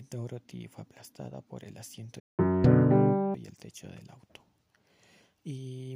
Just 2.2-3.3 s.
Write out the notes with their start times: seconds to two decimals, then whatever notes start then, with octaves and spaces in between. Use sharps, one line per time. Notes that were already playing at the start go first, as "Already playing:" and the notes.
2.39 F#2
2.64 B2 D3
2.90 G3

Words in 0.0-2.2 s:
Dorothy fue aplastada por el asiento